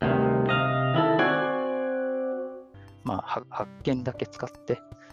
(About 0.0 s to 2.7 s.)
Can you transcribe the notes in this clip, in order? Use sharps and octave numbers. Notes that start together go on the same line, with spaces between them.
D2 G2 C3 D#3
C3 D#5 F5
D#3 E4 A4
C4 F#4 D5 G#5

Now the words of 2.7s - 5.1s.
まあ、発見だけ使って、